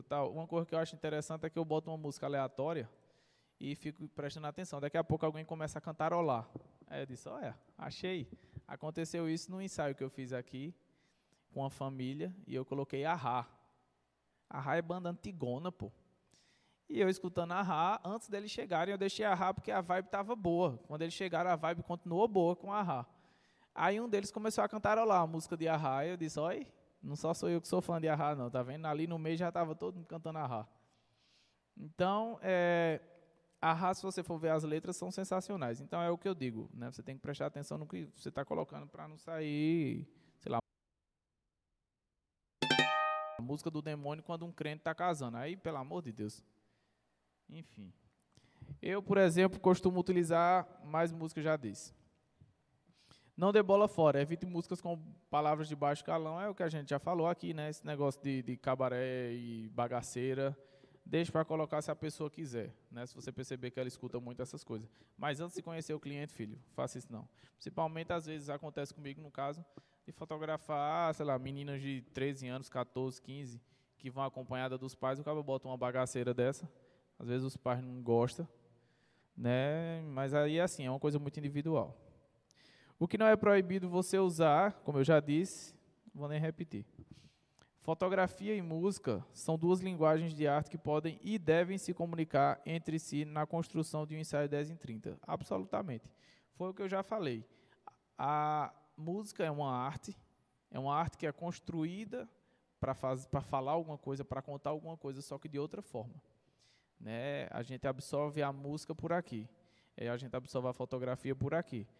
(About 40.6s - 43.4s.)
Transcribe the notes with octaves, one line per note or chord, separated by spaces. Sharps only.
A5
G5
D#5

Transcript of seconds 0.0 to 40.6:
tal. Uma coisa que eu acho interessante é que eu boto uma música aleatória e fico prestando atenção. Daqui a pouco alguém começa a cantarolar. Aí eu disse, olha, achei. Aconteceu isso no ensaio que eu fiz aqui com a família e eu coloquei a Rá. A Rá é banda antigona, pô. E eu escutando a Rá, antes deles chegarem, eu deixei a Rá porque a vibe estava boa. Quando eles chegaram, a vibe continuou boa com a Rá. Aí um deles começou a cantarolar a música de Arra, eu disse, olha, não só sou eu que sou fã de Ahá, não, tá vendo? Ali no meio já estava todo mundo cantando Ahá. Então, é, Ahá, se você for ver as letras, são sensacionais. Então, é o que eu digo, né? Você tem que prestar atenção no que você está colocando para não sair, sei lá,